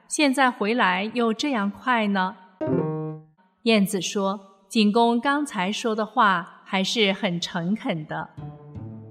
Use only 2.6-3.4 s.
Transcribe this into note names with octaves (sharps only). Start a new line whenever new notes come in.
D#4
C3
F3
D#3